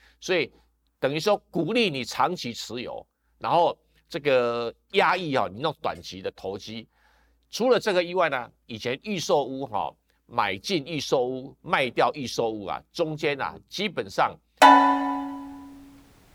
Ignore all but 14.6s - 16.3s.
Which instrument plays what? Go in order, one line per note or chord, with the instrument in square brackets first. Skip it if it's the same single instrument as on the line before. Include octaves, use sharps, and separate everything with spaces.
[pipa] C#4 F#5 A5 B5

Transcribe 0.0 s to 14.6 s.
所以等于说鼓励你长期持有，然后这个压抑啊你那种短期的投机。除了这个以外呢，以前预售屋哈买进预售屋卖掉预售屋啊，中间啊基本上